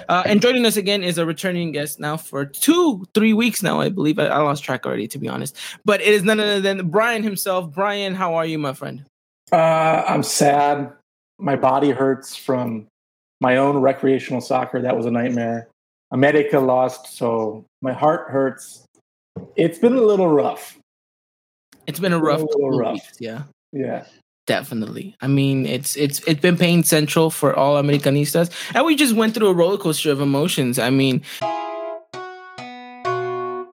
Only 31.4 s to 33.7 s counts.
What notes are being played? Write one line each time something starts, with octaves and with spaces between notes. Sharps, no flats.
E4 F4 G#4
F#4
B3
B2 F4 F#4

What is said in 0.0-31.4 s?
Uh, and joining us again is a returning guest now for two, three weeks now, I believe. I, I lost track already, to be honest. But it is none other than Brian himself. Brian, how are you, my friend? Uh, I'm sad. My body hurts from my own recreational soccer. That was a nightmare. America lost, so my heart hurts. It's been a little rough. It's been a rough, A little rough. weeks, yeah. Yeah. Definitely. I mean, it's it's it's been pain central for all Americanistas, and we just went through a roller coaster of emotions. I mean,